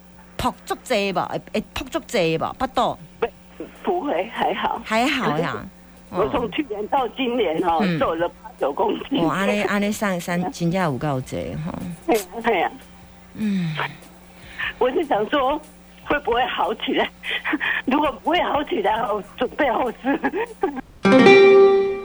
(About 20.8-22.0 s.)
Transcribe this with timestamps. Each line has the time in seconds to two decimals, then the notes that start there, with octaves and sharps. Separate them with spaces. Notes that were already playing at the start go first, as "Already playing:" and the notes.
21.05 G3
21.12 C4
21.19 A#3
21.26 G4